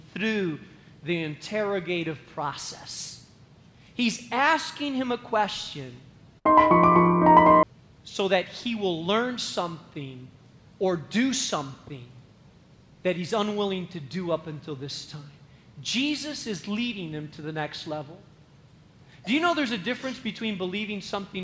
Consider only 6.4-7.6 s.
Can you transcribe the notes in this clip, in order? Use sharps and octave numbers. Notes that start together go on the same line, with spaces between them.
D#4 C6
B5
F3 C#6
D6
F3 C#6
D#4 A#5
B5
D#4 C6